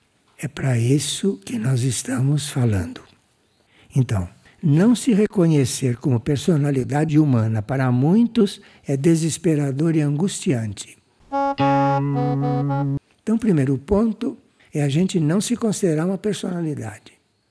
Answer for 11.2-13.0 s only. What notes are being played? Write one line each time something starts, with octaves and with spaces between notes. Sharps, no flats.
C#4
C#3 C#4
B3
B3
C#4